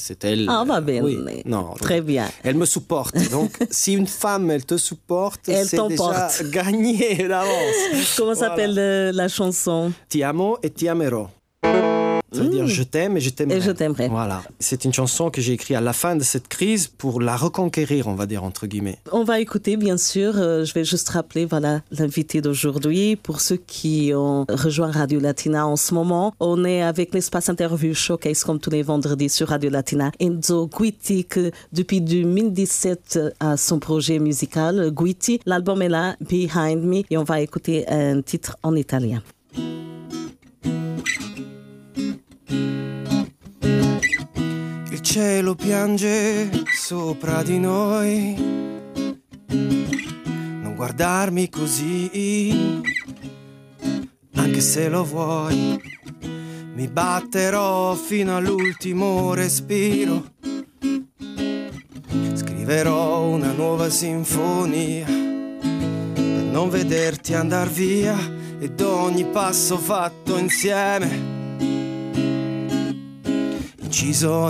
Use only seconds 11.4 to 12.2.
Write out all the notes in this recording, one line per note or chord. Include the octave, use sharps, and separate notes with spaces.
E3 A3
F#3
E3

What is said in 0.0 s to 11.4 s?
c'est elle. Ah, va bien. Oui, non. Très bien. Elle me supporte. Donc, si une femme, elle te supporte, Elle c'est déjà gagné d'avance. Comment Voilà. s'appelle euh, la chanson? Ti amo et ti amerò.